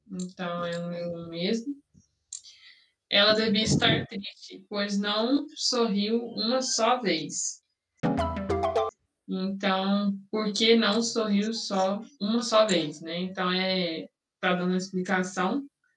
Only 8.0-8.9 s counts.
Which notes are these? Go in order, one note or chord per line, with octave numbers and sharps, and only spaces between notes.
C#3 E3 G3 A#3 C4 C#4
E2 E5 B5 E6
G3
F2 E4 G4 F5
E5 F#5 C6
A4 E5 G5 C6 D6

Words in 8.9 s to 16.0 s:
Então, por que não sorriu só uma só vez, né? Então, é tá dando a explicação.